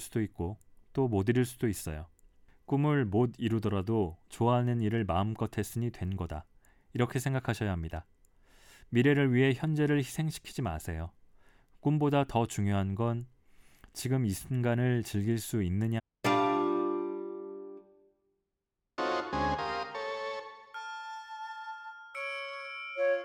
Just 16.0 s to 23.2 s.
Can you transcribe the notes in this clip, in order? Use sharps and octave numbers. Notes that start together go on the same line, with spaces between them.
G3 D4 F4
C4 D#4 F4 F#4 A4 C#5
D2 G#3 C4 C#4 G#4
G4 A#4 F5 C6 D#6
A4 C#5
A5 F6
C#5 E6 C#7 D7
F4 C#5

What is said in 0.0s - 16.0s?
수도 있고 또못 이룰 수도 있어요. 꿈을 못 이루더라도 좋아하는 일을 마음껏 했으니 된 거다. 이렇게 생각하셔야 합니다. 미래를 위해 현재를 희생시키지 마세요. 꿈보다 더 중요한 건 지금 이 순간을 즐길 수 있느냐